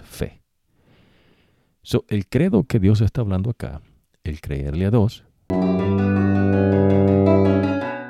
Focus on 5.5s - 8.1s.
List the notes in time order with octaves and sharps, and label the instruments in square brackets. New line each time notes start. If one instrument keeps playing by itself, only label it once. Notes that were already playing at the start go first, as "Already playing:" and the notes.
Already playing: [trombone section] F#2 [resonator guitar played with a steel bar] E4
[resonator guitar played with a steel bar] G4
[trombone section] G2 [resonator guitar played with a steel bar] G3
[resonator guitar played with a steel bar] B3
F#4
B3
C#4
C#3
C#3
C#3
E4
C#4
C#4
B2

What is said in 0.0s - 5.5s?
Fe. So, el credo que Dios está hablando acá, el creerle a Dios,